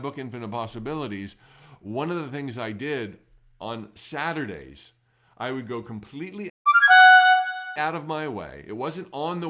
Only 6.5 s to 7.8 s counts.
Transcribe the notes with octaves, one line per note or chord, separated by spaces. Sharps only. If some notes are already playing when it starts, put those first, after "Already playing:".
D6
F6
G#6
F#5